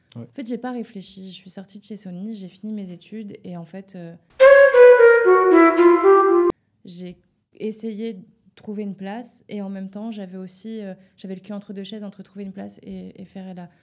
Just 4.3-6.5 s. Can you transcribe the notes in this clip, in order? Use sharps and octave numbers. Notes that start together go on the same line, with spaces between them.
C5
C#5
B4
A#4
F#4
E4
F4
G4
F4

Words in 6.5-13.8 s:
j'ai essayé de trouver une place et en même temps, j'avais aussi j'avais le cul entre deux chaises entre trouver une place et, faire la.